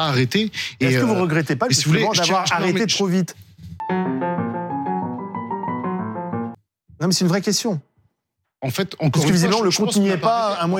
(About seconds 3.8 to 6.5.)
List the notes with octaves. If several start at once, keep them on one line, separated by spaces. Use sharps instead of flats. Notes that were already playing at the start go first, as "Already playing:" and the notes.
Already playing: A5
F#3
C3
F3
A#2
F3
C#3 G#5
F#3 G#5
B2 A#5
G3 B5
A#2 B5
G3 A#5
A#5
B2 B5
F#3 C6
A2
F3
A#2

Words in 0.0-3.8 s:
arrêté. Et Est-ce que vous euh, regrettez pas et si vous voulez, justement je d'avoir non, arrêté mais trop vite?